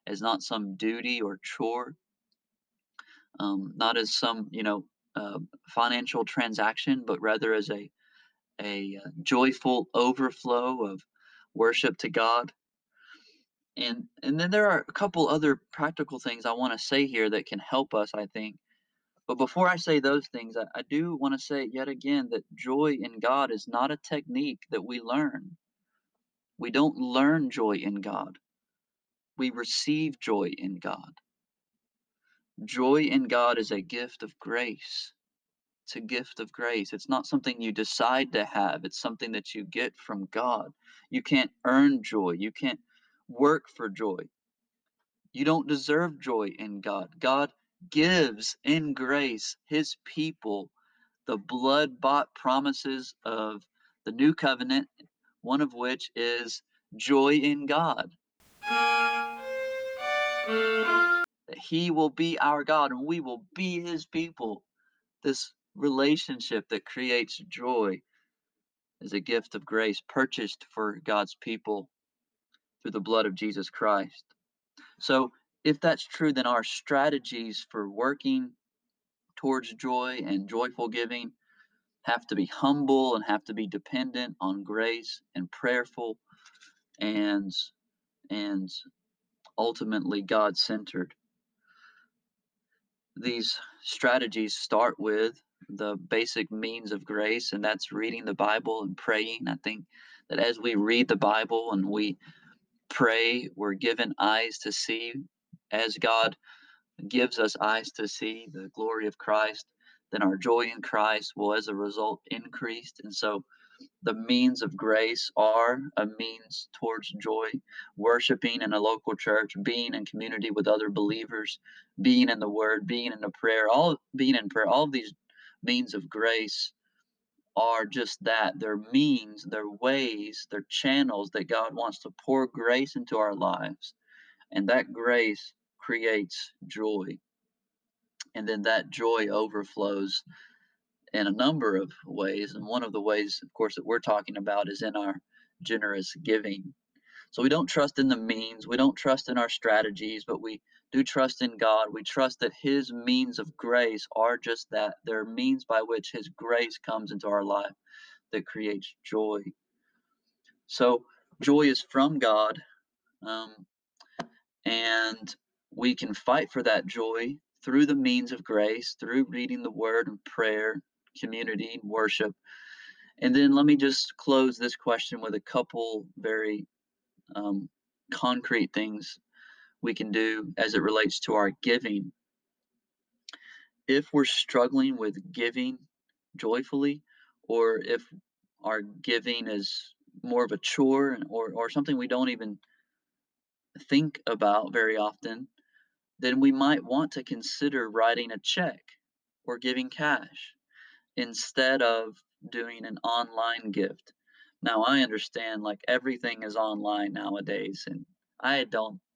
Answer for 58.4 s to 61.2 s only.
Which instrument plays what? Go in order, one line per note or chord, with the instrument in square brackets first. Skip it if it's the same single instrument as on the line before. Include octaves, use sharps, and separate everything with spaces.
[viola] A#3 G#5
C5
D5 F#5
A3 F5
F4